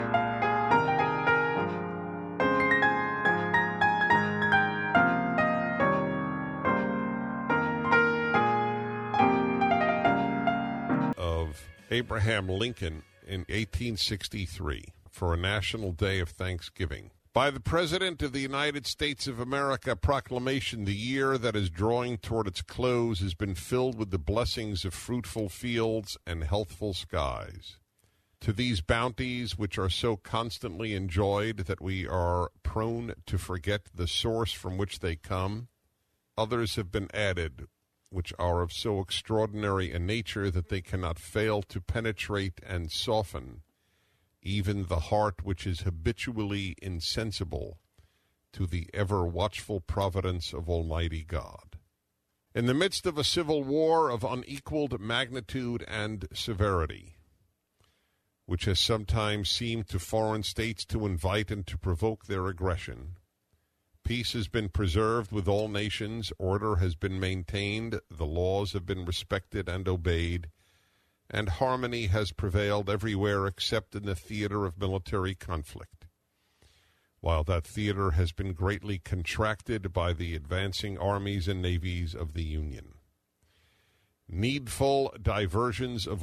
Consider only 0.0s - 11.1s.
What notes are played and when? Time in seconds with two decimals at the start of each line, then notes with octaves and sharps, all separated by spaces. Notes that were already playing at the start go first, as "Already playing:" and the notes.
Already playing: C2 A#2 G#3
0.14 F5
0.42 G#4 G#5
0.70 C2 C3 D#3 A#4 A#5
0.88 G5
0.99 G#4 G#5
1.27 A#4 A#5
1.55 G2 F3 G#3
2.40 F2 C#3 G#3 C5 C6
2.60 C7
2.71 A#6
2.82 G#5 G#6
3.25 G#2 F3 G#3 G#5 G#6
3.54 A#5 A#6
3.81 G#5 G#6
4.01 G#6
4.10 G#2 D#3 G#3 A#5 A#6
4.42 G#6
4.52 G5 G6
4.95 C#2 C3 F3 A#3 F5 F6
5.38 D#5 D#6
5.79 F2 C3 D#3 G3 C#5 C#6
6.65 C#2 C#3 G3 A#3 C5 C6
7.50 F2 D#3 A#3 A#4 A#5
7.85 C6
7.91 A#4 A#5
8.34 A#2 G#3 G#4 G#5
9.14 G#5
9.19 F2 C3 F3 A#3 G4 G5
9.61 G5
9.71 F5
9.81 D#5
9.89 F5
10.04 C#2 C#3 G3 A#3 F5
10.47 F5
10.89 C3 D#3 G3 A#3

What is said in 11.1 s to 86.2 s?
of Abraham Lincoln in 1863 for a National Day of Thanksgiving. By the President of the United States of America proclamation, the year that is drawing toward its close has been filled with the blessings of fruitful fields and healthful skies. To these bounties, which are so constantly enjoyed that we are prone to forget the source from which they come, others have been added which are of so extraordinary a nature that they cannot fail to penetrate and soften even the heart which is habitually insensible to the ever watchful providence of Almighty God. In the midst of a civil war of unequaled magnitude and severity, which has sometimes seemed to foreign states to invite and to provoke their aggression, Peace has been preserved with all nations, order has been maintained, the laws have been respected and obeyed, and harmony has prevailed everywhere except in the theater of military conflict. While that theater has been greatly contracted by the advancing armies and navies of the Union. Needful diversions of